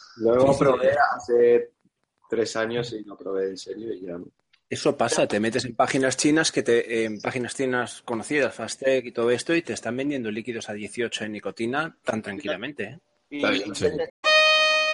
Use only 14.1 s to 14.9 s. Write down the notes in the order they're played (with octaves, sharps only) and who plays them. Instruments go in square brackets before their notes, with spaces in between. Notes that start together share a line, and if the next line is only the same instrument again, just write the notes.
[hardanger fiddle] D#5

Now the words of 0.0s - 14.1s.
Luego Sí, sí. probé hace tres años y lo probé en serio y ya. Eso pasa, te metes en páginas chinas que te, en páginas chinas conocidas, Fastec y todo esto, y te están vendiendo líquidos a 18 en nicotina tan tranquilamente. ¿eh? Y, y sí.